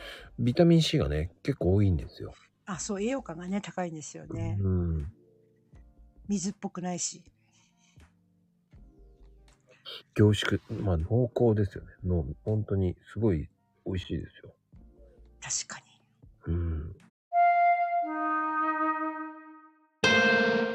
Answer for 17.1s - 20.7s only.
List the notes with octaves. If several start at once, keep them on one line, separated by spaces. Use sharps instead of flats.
F5
D#4
A3 A#3 C5